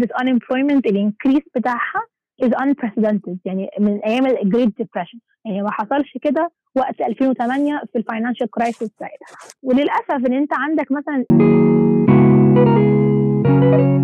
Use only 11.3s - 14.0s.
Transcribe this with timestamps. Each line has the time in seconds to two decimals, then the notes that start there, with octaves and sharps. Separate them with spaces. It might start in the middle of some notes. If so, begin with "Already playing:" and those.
Already playing: D#3 F#3 A#3 E4
11.40 G#4
12.08 C#3 G#3 B3 E4 F#4
12.56 B4
12.66 A#4
12.76 G#4
13.45 C#3 F#3 C#4 A#4
13.62 B4
13.73 D#5
13.79 C#5